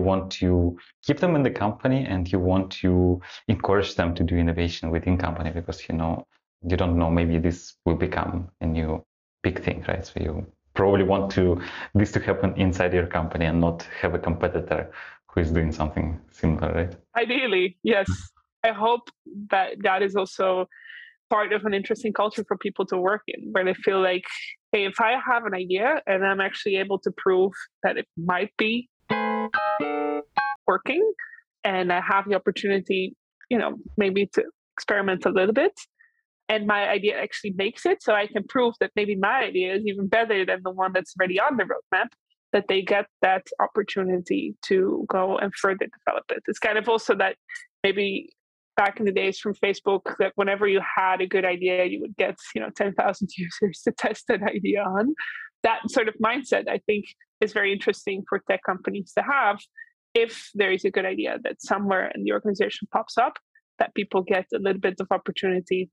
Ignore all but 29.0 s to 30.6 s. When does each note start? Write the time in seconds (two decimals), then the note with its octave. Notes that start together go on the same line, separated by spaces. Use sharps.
29.11 A3 B4 C5 G#5
29.54 D#5 G#5 D#6 E6 G6
29.80 D4 A4 A#4 F#5
30.37 G#5 C#6 G6